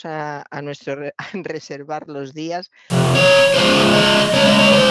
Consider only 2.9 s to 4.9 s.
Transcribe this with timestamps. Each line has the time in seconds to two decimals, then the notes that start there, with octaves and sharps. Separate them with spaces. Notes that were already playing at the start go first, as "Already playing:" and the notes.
Already playing: C3 F3
3.15 C#5
3.54 C#3 F3 G#3 C5
3.93 D#5
4.33 C#3 G#3 C#5
4.46 D#5
4.59 C#5
4.73 C5